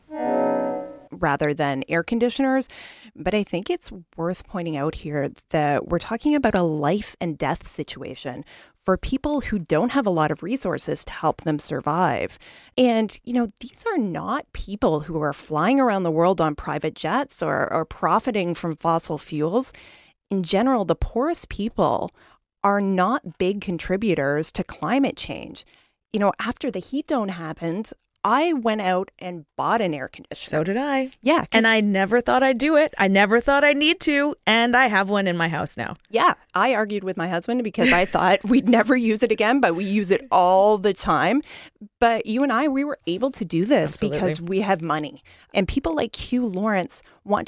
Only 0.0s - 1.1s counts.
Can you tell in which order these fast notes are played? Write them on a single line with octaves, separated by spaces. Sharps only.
D#4 D4 B3 C#3 F#3